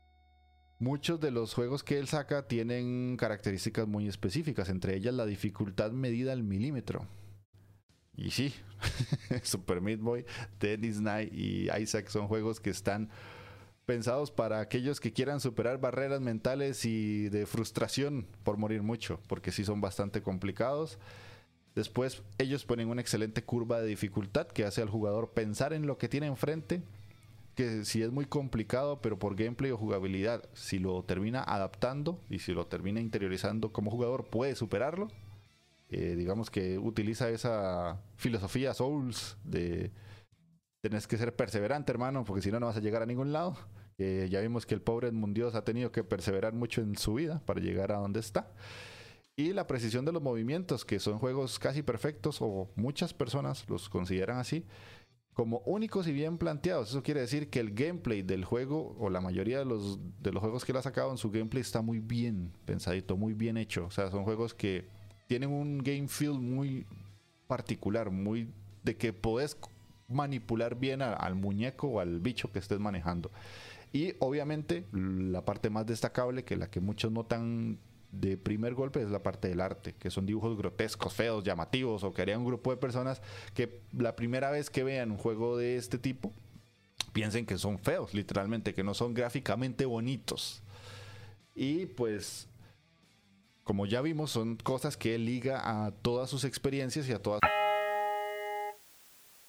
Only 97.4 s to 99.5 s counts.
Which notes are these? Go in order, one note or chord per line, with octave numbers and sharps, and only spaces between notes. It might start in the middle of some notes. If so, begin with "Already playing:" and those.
G#4 D#5 G#5 E6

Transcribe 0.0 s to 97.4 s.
muchos de los juegos que él saca tienen características muy específicas, entre ellas la dificultad medida al milímetro. Y sí, Super Meat Boy, Tennis Night y Isaac son juegos que están pensados para aquellos que quieran superar barreras mentales y de frustración por morir mucho, porque sí son bastante complicados. Después ellos ponen una excelente curva de dificultad que hace al jugador pensar en lo que tiene enfrente, que si es muy complicado, pero por gameplay o jugabilidad, si lo termina adaptando y si lo termina interiorizando como jugador, puede superarlo. Eh, digamos que utiliza esa filosofía Souls de tenés que ser perseverante, hermano, porque si no, no vas a llegar a ningún lado. ya vimos que el pobre Edmundios ha tenido que perseverar mucho en su vida para llegar a donde está. Y la precisión de los movimientos, que son juegos casi perfectos, o muchas personas los consideran así, como únicos y bien planteados. Eso quiere decir que el gameplay del juego, o la mayoría de los, de los juegos que él ha sacado en su gameplay, está muy bien pensadito, muy bien hecho. O sea, son juegos que tienen un game feel muy particular, muy de que podés manipular bien al muñeco o al bicho que estés manejando. Y obviamente la parte más destacable, que la que muchos notan de primer golpe, es la parte del arte, que son dibujos grotescos, feos, llamativos, o que haría un grupo de personas que la primera vez que vean un juego de este tipo, piensen que son feos, literalmente, que no son gráficamente bonitos. Y pues como ya vimos, son cosas que él liga a todas sus experiencias y a toda